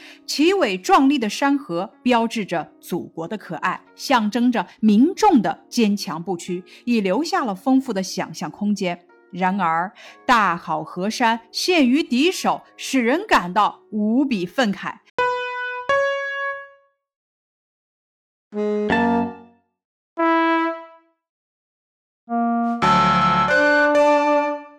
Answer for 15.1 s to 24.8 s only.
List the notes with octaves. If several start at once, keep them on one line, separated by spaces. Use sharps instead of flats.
B4
C#5
G#3
F#2 A#3 A5
E4
A#3
D2 F3 F#3 A5 E6
D4 C5 D5 F#6
D5 A5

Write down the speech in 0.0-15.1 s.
奇伟壮丽的山河标志着祖国的可爱，象征着民众的坚强不屈，已留下了丰富的想象空间。然而，大好河山陷于敌手，使人感到无比愤慨。